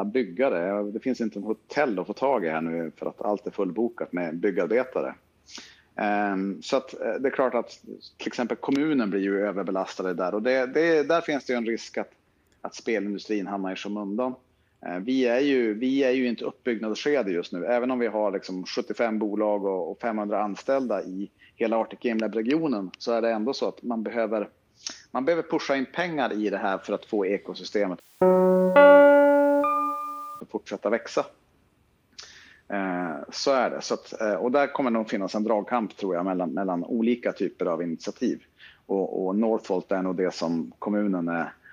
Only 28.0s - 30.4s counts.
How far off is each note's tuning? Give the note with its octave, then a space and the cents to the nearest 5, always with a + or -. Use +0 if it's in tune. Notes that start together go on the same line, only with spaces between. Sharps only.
F#3 +0
D4 -45
D6 +40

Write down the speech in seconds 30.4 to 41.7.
att fortsätta växa. Eh, så är det. Så att, eh, och där kommer nog finnas en dragkamp tror jag mellan, mellan olika typer av initiativ. Och, och Northvolt är nog det som kommunen är